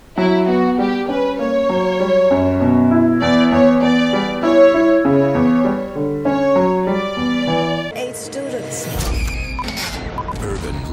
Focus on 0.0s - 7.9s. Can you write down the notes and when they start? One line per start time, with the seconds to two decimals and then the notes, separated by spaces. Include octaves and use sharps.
0.17 F#3 E4
0.47 B3 F#4
0.78 G3 G4
1.09 C#4 B4
1.39 A#3 C#5
1.69 F#3
2.00 G3
2.31 F#2
2.61 B2
2.91 E4
3.22 E2 D5
3.52 E2 C#5
3.82 E2 D5
4.13 G3
4.43 E4 C#5
4.74 E4
5.04 C#3 C#5
5.35 E2
5.64 G3
5.95 D3
6.25 C#4 C#5
6.56 F#3
6.87 G3 D5
7.16 E2
7.47 E3